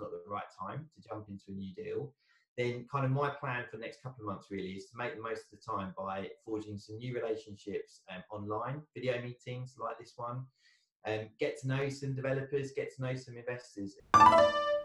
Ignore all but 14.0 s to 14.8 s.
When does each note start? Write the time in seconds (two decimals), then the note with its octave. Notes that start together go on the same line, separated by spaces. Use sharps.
14.14 D6
14.20 A5
14.26 B5
14.32 E5
14.38 D5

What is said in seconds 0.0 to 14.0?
not the right time to jump into a new deal, then kind of my plan for the next couple of months really is to make the most of the time by forging some new relationships um, online, video meetings like this one, um, get to know some developers, get to know some investors.